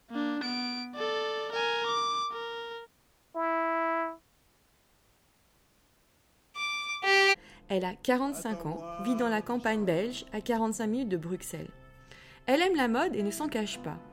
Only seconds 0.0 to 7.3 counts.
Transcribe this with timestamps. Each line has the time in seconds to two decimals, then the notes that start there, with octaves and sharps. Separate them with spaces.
0.10 A#3 D4
0.42 B3 D7
0.95 A4 D5
1.52 A#4 G#5
1.86 D6
2.32 A#4
3.36 E4
6.56 D6
7.04 G4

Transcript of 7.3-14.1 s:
Elle a 45 ans, vit dans la campagne belge, à 45 minutes de Bruxelles. Elle aime la mode et ne s'en cache pas.